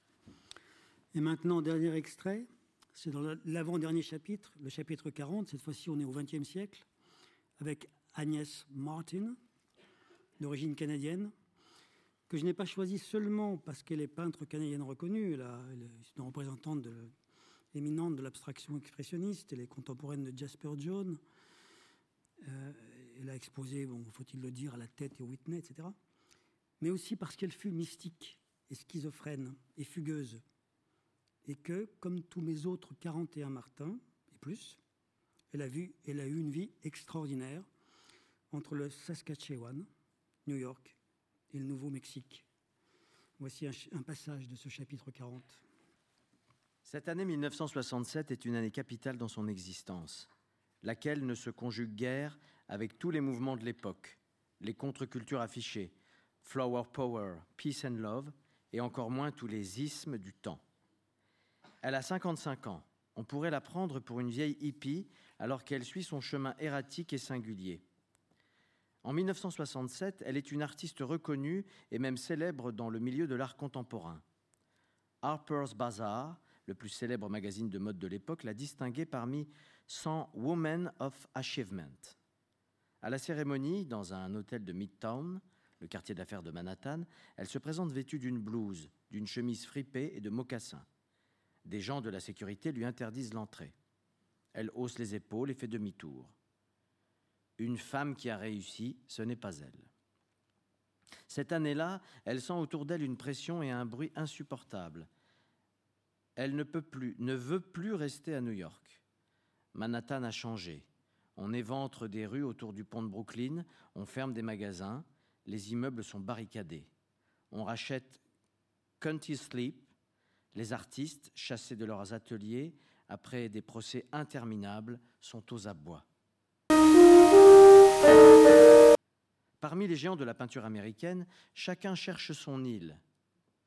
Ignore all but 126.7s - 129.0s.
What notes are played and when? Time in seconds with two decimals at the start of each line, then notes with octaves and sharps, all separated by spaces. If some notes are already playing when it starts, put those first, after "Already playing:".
Already playing: D#4
126.94 F4
127.33 G4
128.03 D4
128.07 D#4 A4
128.45 D4 A#4